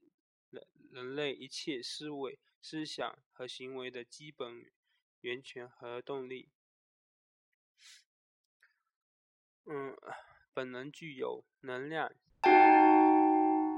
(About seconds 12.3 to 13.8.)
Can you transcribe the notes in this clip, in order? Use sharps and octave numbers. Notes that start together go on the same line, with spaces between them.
D#4 F#4 F#5 G5 A5